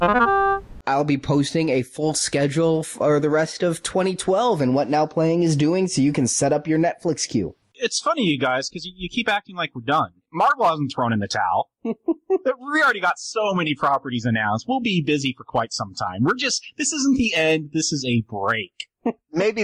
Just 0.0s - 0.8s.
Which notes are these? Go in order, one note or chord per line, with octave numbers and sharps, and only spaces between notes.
F3
G#3
B3
A#3
G4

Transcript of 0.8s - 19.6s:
I'll be posting a full schedule for the rest of 2012 and what Now Playing is doing so you can set up your Netflix queue it's funny, you guys, because you, you, keep acting like we're done. Marvel hasn't thrown in the towel. we already got so many properties announced. We'll be busy for quite some time. We're just, this isn't the end. This is a break. Maybe